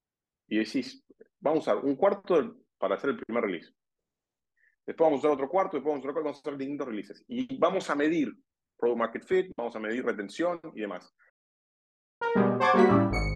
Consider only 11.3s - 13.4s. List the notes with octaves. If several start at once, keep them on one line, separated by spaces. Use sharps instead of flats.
A#4
B2 G3 G#3
C5 F#5 A5 C#6 D6 G#6
G3 A#3 F#4 B6
A2 C#3 G3 E4
G#1 G#2 C#7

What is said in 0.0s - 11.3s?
y decís, vamos a usar un cuarto para hacer el primer release. Después vamos a usar otro cuarto, después vamos a usar, vamos a hacer distintos releases. Y vamos a medir Product Market Fit, vamos a medir retención y demás.